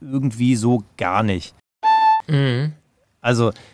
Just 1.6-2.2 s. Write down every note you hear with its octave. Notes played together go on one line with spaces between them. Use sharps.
A5